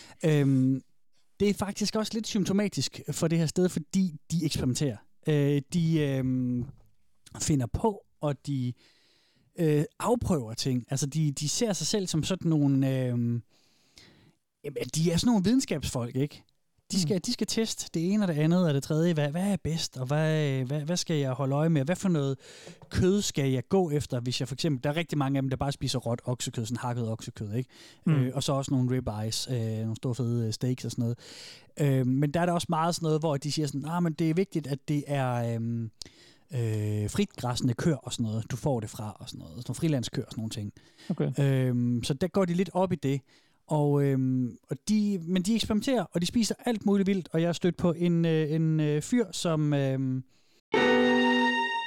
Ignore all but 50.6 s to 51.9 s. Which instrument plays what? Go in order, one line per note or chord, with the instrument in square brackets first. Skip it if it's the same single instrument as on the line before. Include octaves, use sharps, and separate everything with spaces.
[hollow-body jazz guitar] B3 G4 A4 [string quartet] A#5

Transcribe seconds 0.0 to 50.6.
Øh, det er faktisk også lidt symptomatisk for det her sted, fordi de eksperimenterer. Øh, de øh, finder på, og de øh, afprøver ting. Altså, de, de ser sig selv som sådan nogle... Øh, jamen, de er sådan nogle videnskabsfolk, ikke? De skal, de skal teste det ene og det andet og det tredje. Hvad, hvad er bedst, og hvad, hvad, hvad skal jeg holde øje med? Hvad for noget kød skal jeg gå efter, hvis jeg for eksempel... Der er rigtig mange af dem, der bare spiser råt oksekød, sådan hakket oksekød, ikke? Mm. Øh, og så også nogle ribeyes, øh, nogle store fede øh, steaks og sådan noget. Øh, men der er der også meget sådan noget, hvor de siger sådan, ah, men det er vigtigt, at det er... Øh, øh, fritgræssende køer og sådan noget, du får det fra og sådan noget, sådan nogle frilandskøer og sådan nogle ting. Okay. Øhm, så der går de lidt op i det. Og, øhm, og de, men de eksperimenterer, og de spiser alt muligt vildt, og jeg har stødt på en, øh, en øh, fyr, som, øh,